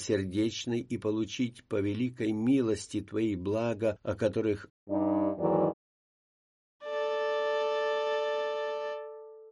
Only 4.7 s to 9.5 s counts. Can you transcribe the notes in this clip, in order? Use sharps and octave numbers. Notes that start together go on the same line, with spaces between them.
G2 D#4 D5
E2 G#2 D#3 E3 F#3 D5
A4 D5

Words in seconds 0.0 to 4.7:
сердечной и получить по великой милости Твои блага, о которых